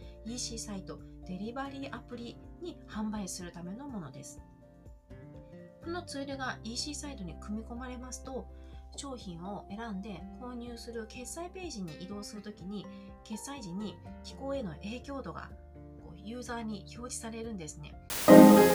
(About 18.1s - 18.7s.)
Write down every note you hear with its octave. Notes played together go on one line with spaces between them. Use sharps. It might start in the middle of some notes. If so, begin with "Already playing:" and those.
F3 G#3 C4 D#4 D#5
G#4